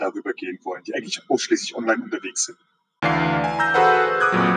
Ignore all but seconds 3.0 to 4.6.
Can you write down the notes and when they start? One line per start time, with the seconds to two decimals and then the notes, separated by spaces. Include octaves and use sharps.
3.02 D2 E3 D4 D5 F5 C7
3.44 G#5
3.59 A#5 E6 G6 A#6
3.74 F#4 G#4 A4 B4 C5 F#5
4.20 D6 D#6 F#6 G#6
4.32 F2 A#2 F#3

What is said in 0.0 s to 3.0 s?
darüber gehen wollen, die eigentlich ausschließlich online unterwegs sind.